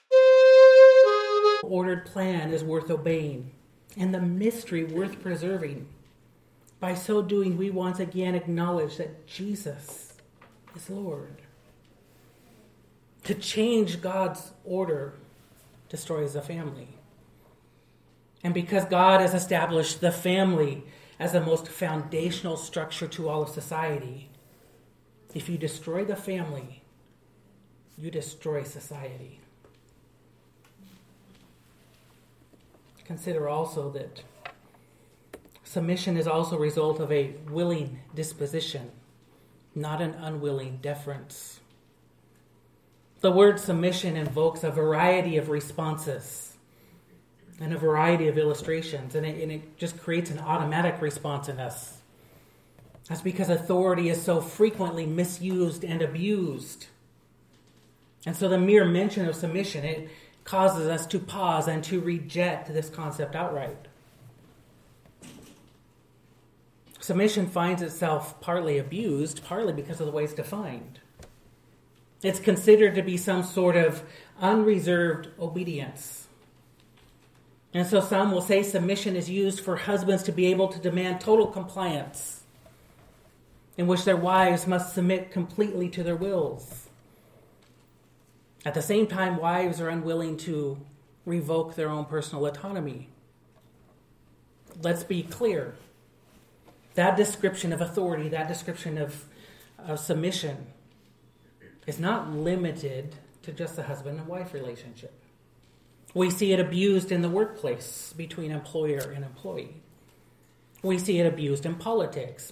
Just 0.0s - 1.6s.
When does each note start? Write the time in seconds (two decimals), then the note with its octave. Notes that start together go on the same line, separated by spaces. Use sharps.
0.11 C5
1.04 G#4
1.42 G#4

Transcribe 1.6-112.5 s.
ordered plan is worth obeying and the mystery worth preserving. By so doing, we once again acknowledge that Jesus is Lord. To change God's order destroys the family. And because God has established the family as the most foundational structure to all of society, if you destroy the family, you destroy society. Consider also that submission is also a result of a willing disposition, not an unwilling deference. The word submission invokes a variety of responses and a variety of illustrations, and it, and it just creates an automatic response in us. That's because authority is so frequently misused and abused. And so the mere mention of submission, it causes us to pause and to reject this concept outright. Submission finds itself partly abused, partly because of the way it's defined. It's considered to be some sort of unreserved obedience. And so some will say submission is used for husbands to be able to demand total compliance, in which their wives must submit completely to their wills. At the same time, wives are unwilling to revoke their own personal autonomy. Let's be clear. That description of authority, that description of, of submission, is not limited to just the husband and wife relationship. We see it abused in the workplace between employer and employee. We see it abused in politics